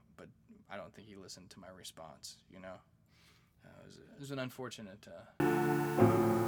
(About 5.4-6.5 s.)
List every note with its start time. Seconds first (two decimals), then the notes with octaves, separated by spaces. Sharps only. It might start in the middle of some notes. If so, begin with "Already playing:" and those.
Already playing: D2 D3 F3
5.98 A#1 A2 F3 C4 F4